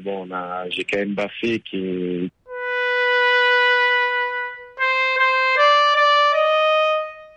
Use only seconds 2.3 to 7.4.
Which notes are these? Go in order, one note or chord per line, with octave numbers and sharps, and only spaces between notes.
B4
C5
C5
D5
D5
D#5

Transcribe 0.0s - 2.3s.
bon, on a, j'ai quand même Baffé qui,